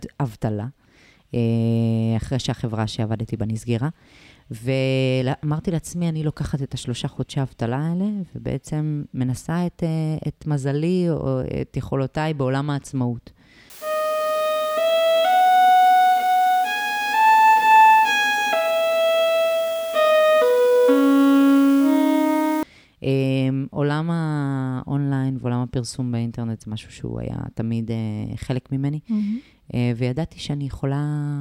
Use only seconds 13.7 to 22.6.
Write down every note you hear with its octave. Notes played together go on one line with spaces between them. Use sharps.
D#5
E5
F#5
F#5
G#5
A5
A5
G#5
E5
D#5
B4
C#4
D#4